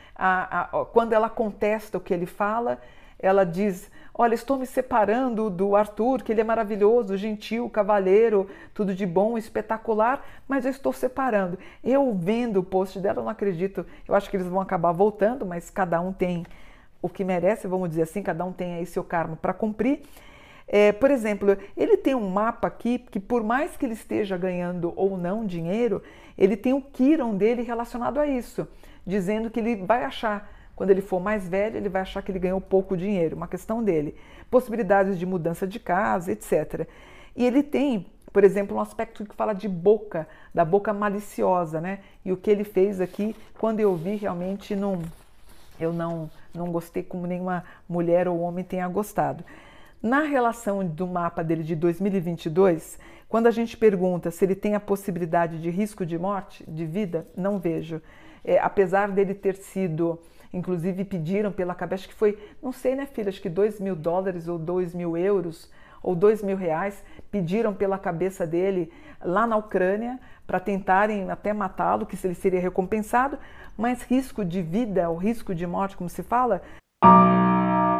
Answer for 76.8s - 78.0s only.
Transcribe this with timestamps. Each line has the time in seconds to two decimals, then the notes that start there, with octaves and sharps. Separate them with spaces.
77.03 B1 A#5 D6